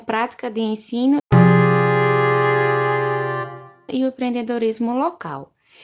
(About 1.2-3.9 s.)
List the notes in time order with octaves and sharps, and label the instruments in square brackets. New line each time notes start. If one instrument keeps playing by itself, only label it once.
[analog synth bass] C3 [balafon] F3 [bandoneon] F4 G4 D5 [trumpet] G#4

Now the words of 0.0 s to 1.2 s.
prática de ensino